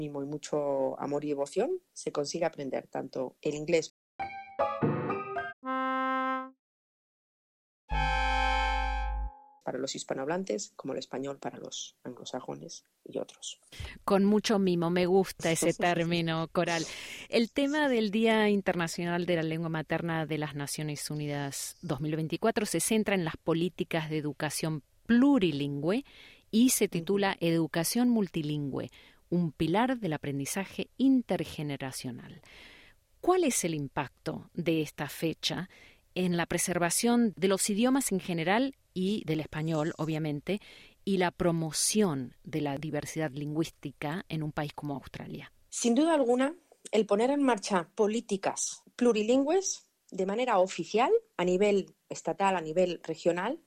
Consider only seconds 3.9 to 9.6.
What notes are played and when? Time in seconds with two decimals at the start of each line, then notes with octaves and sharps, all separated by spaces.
4.20 G5 C#7
4.59 C#5 E5 G#5 D6 D#6
4.82 G#2 B2 D3 F3 A#3
5.09 G4 D#6 D7 E7
5.36 F5 G6
5.65 C4
7.91 G#1 C4 A4 G5 G#5